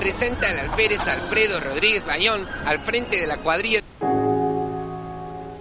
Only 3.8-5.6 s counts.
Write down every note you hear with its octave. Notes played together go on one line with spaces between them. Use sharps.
A1 F#4 G#4